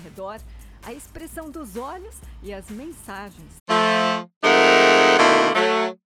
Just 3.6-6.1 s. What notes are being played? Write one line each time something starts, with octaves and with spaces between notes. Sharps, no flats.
F3 A3
F2 G#2 A3 D#4 A#4 F#5
B2 D3 D#3 A3 A#3 E4
F#3 A3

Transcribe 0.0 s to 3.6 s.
redor, a expressão dos olhos e as mensagens